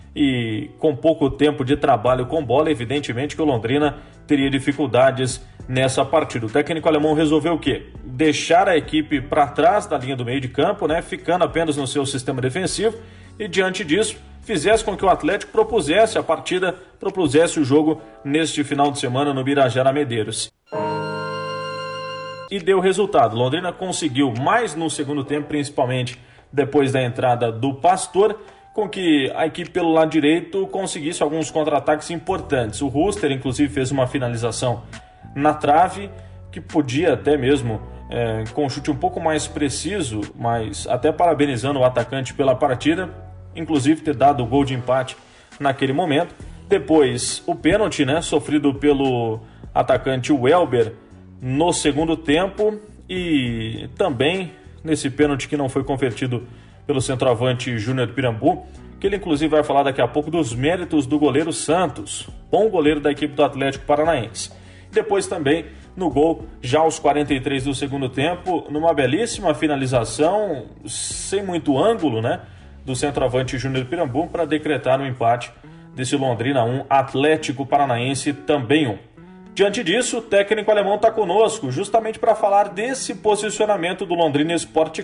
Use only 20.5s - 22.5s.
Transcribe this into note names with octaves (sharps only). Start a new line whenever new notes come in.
G#2 D#3 A4 C5 D#5 A#5 F6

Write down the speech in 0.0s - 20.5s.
e com pouco tempo de trabalho com bola, evidentemente que o Londrina teria dificuldades nessa partida. O técnico alemão resolveu o quê? Deixar a equipe para trás da linha do meio de campo, né, ficando apenas no seu sistema defensivo e diante disso fizesse com que o Atlético propusesse a partida, propusesse o jogo neste final de semana no Birajara Medeiros.